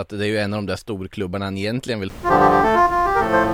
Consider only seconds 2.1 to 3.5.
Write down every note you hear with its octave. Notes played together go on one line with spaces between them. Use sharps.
F4
G2 D3 F3 G4
G4
G4
A3 A4
F4
F4
G4
A#4
A2 F3 A3 A4
C5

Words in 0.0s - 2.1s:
att det är ju en av de där storklubbarna han egentligen vill